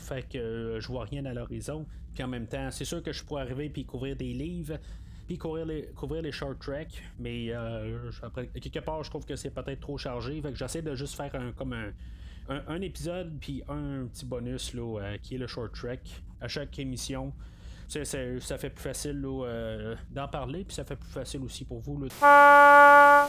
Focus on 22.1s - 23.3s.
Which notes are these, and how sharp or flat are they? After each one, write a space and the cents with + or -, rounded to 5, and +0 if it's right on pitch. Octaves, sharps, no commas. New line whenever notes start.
D4 -40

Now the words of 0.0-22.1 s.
Fait que je vois rien à l'horizon. Puis en même temps, c'est sûr que je pourrais arriver puis couvrir des livres puis couvrir les, couvrir les short tracks. Mais euh, après, quelque part, je trouve que c'est peut-être trop chargé. Fait que j'essaie de juste faire un, comme un, épisode, puis un petit bonus là, euh, qui est le short track à chaque émission. ça fait plus facile euh, d'en parler, puis ça fait plus facile aussi pour vous